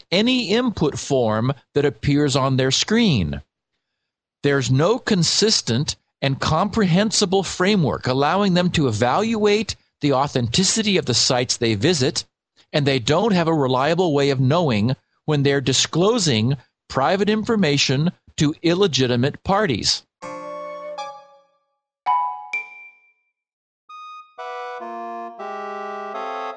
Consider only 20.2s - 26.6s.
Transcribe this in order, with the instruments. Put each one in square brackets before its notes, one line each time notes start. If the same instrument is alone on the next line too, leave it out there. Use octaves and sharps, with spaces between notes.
[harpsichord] F3 D4 [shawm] C#6
[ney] D5
[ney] C#5 [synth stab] G#5 D6
[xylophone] F#5 G#5 B5
D7
[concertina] D#6
B4 E5 F#5 D6
A#3 F4
G#3 G4 E5
C4 A4 C#5 E5 F5 D#6